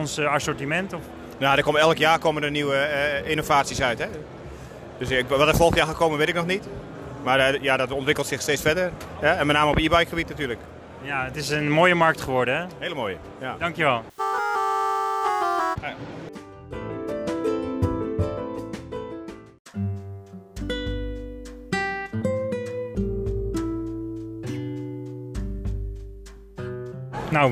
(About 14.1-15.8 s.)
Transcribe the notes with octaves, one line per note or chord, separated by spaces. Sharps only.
G4 A4
B4
G#4 A#4
G4 A4
F#4 G#4
F4 G4
E4 F#4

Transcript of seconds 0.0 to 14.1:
ons assortiment? Of? Ja, er komen, elk jaar komen er nieuwe uh, innovaties uit. Hè? Dus ik, wat er volgend jaar gaat komen weet ik nog niet. Maar uh, ja, dat ontwikkelt zich steeds verder. Ja? En met name op e-bike gebied natuurlijk. Ja, het is een mooie markt geworden hè? Hele mooie, ja. Dankjewel.